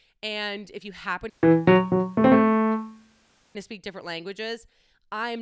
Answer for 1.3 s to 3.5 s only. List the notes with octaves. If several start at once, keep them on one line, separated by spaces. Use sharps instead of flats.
E3
F#3
F#3
A3
C4
A3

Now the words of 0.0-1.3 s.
And if you happen